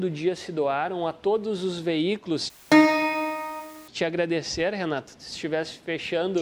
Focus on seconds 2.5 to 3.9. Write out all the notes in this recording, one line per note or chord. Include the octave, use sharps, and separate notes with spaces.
D#4